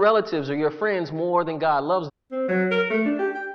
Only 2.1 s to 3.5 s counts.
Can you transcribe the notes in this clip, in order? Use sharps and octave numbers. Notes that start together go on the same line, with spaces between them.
C4
F#3
A#4
A3
D4
G4
G5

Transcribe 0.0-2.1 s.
relatives or your friends more than God loves